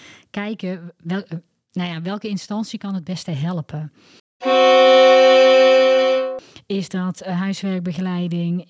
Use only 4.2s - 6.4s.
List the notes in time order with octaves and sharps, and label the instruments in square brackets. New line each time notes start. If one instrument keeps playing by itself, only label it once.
[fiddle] C4 F#4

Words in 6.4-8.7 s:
Is dat huiswerkbegeleiding?